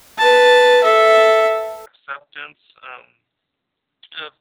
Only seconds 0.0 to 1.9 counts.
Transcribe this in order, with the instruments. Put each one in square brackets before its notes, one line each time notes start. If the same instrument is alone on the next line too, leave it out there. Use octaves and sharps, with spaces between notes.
[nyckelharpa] B4 A5
A4 E5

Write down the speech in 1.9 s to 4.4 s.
acceptance um, of